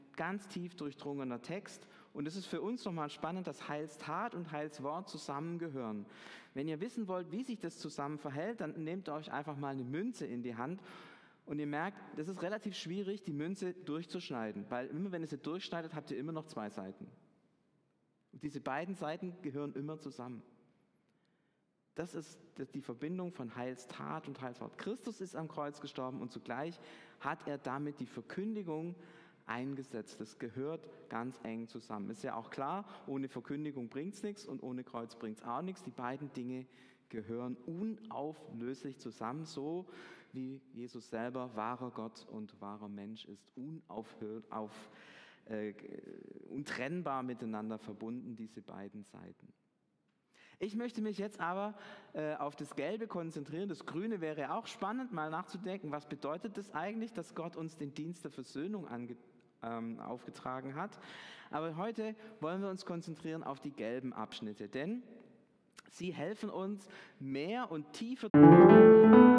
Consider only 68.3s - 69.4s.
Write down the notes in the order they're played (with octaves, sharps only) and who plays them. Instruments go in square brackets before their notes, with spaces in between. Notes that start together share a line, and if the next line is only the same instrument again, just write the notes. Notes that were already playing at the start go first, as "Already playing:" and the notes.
[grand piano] D3
E3
F3
G3
A3
A3
B3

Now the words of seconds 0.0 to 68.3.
ganz tief durchdrungener Text. Und es ist für uns nochmal spannend, dass Heilstat und Heilswort zusammengehören. Wenn ihr wissen wollt, wie sich das zusammen verhält, dann nehmt euch einfach mal eine Münze in die Hand und ihr merkt, das ist relativ schwierig, die Münze durchzuschneiden, weil immer wenn ihr sie durchschneidet, habt ihr immer noch zwei Seiten. Und diese beiden Seiten gehören immer zusammen. Das ist die Verbindung von Heilstat und Heilswort. Christus ist am Kreuz gestorben und zugleich hat er damit die Verkündigung eingesetzt. Das gehört ganz eng zusammen. Ist ja auch klar, ohne Verkündigung bringt es nichts und ohne Kreuz bringt es auch nichts. Die beiden Dinge gehören unauflöslich zusammen, so wie Jesus selber wahrer Gott und wahrer Mensch ist, unaufhört, auf, äh, untrennbar miteinander verbunden, diese beiden Seiten. Ich möchte mich jetzt aber äh, auf das Gelbe konzentrieren. Das Grüne wäre auch spannend, mal nachzudenken, was bedeutet das eigentlich, dass Gott uns den Dienst der Versöhnung ange ähm, aufgetragen hat. Aber heute wollen wir uns konzentrieren auf die gelben Abschnitte, denn sie helfen uns mehr und tiefer